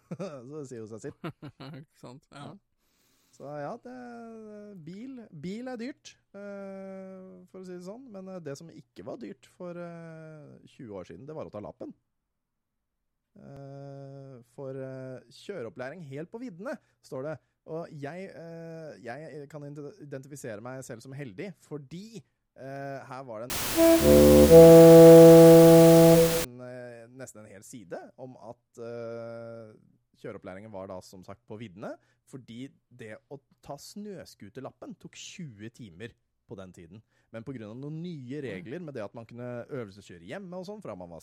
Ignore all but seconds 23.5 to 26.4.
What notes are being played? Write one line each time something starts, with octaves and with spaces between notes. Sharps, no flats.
E4
D2
E3